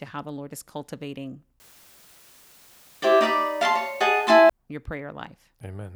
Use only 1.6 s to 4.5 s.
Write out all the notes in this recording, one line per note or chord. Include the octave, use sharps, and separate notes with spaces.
E4 G4 C5 D5
D#4 D5 E5 B5
F5 A5 B5 C6
C#5
G#4 D#5 F#5 A5
E4 G#5 A5 C6